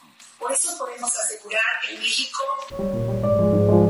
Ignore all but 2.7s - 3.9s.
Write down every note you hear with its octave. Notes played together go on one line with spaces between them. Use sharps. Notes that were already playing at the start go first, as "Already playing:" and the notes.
Already playing: C#5
G3
A#2
G3
G#2 D5
F3 G#3
G#2
F3 G#3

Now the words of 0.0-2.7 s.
Por eso podemos asegurar que México